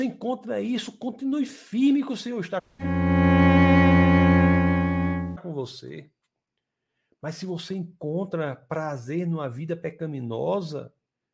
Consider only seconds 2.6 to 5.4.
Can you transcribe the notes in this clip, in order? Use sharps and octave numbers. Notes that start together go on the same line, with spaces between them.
F2 C#4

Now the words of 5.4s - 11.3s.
com você. Mas se você encontra prazer numa vida pecaminosa,